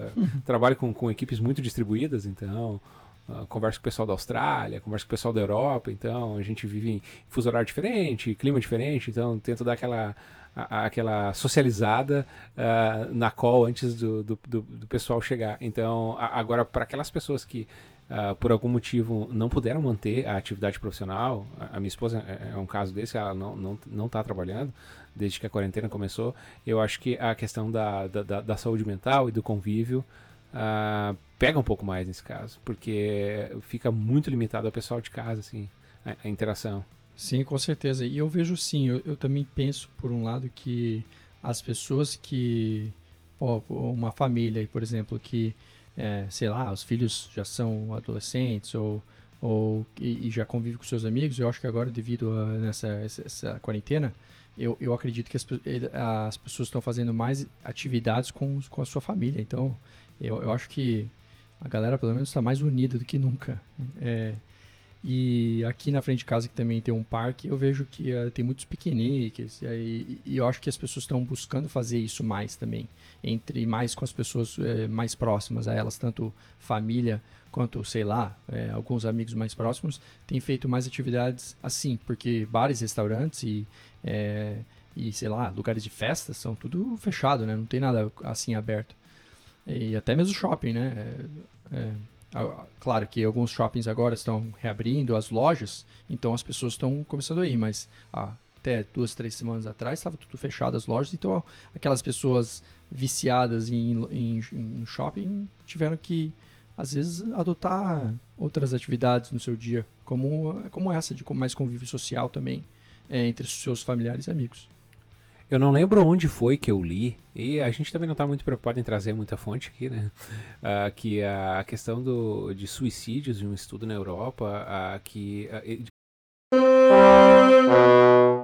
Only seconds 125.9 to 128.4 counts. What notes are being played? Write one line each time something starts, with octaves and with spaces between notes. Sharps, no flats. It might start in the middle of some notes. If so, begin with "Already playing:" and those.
C4
G3
B2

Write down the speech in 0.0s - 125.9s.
Uhum. Trabalho com, com equipes muito distribuídas, então Uh, converso com o pessoal da Austrália, converso com o pessoal da Europa, então a gente vive em fuso horário diferente, clima diferente, então tento dar aquela, a, aquela socializada uh, na call antes do, do, do, do pessoal chegar. Então, a, agora, para aquelas pessoas que uh, por algum motivo não puderam manter a atividade profissional, a, a minha esposa é, é, um caso desse, ela não está não, não tá trabalhando desde que a quarentena começou, eu acho que a questão da, da, da saúde mental e do convívio uh, pega um pouco mais nesse caso, porque fica muito limitado ao pessoal de casa, assim, a, a interação. Sim, com certeza. E eu vejo sim, eu, eu também penso, por um lado, que as pessoas que. Ó, uma família, por exemplo, que, é, sei lá, os filhos já são adolescentes ou, ou e, e, já convivem com seus amigos, eu acho que agora, devido a nessa essa, essa quarentena, eu, eu acredito que as, as pessoas estão fazendo mais atividades com, com a sua família. Então, eu, eu acho que a galera, pelo menos, está mais unida do que nunca. É, e aqui na frente de casa, que também tem um parque, eu vejo que uh, tem muitos piqueniques. E, e, eu acho que as pessoas estão buscando fazer isso mais também. Entre mais com as pessoas uh, mais próximas a elas, tanto família quanto, sei lá, uh, alguns amigos mais próximos, têm feito mais atividades assim. Porque bares, restaurantes e, e sei lá, lugares de festa são tudo fechado, né? Não tem nada assim aberto. E até mesmo shopping, né? É, é, claro que alguns shoppings agora estão reabrindo as lojas, então as pessoas estão começando a ir, mas ah, até duas, três semanas atrás estava tudo fechado as lojas, então aquelas pessoas viciadas em, em, em shopping tiveram que às vezes adotar outras atividades no seu dia, como, como essa, de mais convívio social também é, entre seus familiares e amigos. Eu não lembro onde foi que eu li, e a gente também não está muito preocupado em trazer muita fonte aqui, né? Uh, que a questão do, de suicídios de um estudo na Europa, uh, que uh,